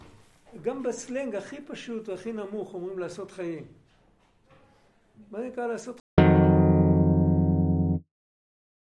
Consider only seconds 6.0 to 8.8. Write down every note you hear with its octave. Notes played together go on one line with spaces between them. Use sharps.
F2 D#3 F#3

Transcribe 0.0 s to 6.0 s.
גם בסלנג הכי פשוט והכי נמוך אומרים לעשות חיים. מה נקרא לעשות